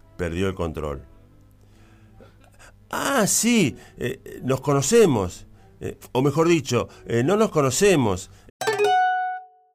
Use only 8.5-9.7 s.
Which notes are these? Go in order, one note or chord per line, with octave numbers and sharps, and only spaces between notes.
G5
A4
G4
G#4
F#5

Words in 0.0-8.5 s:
perdió el control. Ah, sí, eh, nos conocemos. Eh, o mejor dicho, eh, no nos conocemos.